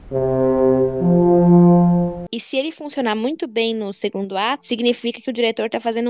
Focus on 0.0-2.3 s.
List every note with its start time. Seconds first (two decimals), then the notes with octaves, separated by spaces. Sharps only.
0.12 C3
1.00 F3